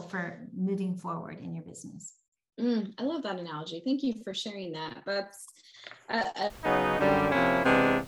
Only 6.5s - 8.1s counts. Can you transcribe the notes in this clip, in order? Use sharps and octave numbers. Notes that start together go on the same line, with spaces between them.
C#3 F#3 B3 D#4
F#2 D3 G3
C3 F3 A#3 C#4 E4
C3 E3 G#3 B3 D4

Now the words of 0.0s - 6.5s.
for moving forward in your business Mm, I love that analogy. Thank you for sharing that. That's a,